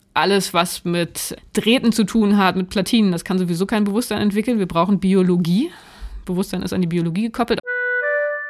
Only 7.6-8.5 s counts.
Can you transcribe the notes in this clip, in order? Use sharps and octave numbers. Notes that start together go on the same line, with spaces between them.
B4
D5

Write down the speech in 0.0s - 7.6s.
alles, was mit Drähten zu tun hat, mit Platinen, das kann sowieso kein Bewusstsein entwickeln. Wir brauchen Biologie. Bewusstsein ist an die Biologie gekoppelt.